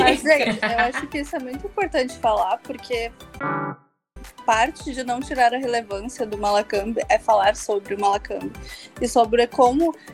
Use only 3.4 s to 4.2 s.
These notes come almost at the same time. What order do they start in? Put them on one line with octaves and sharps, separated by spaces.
C#4 D3 G3 E3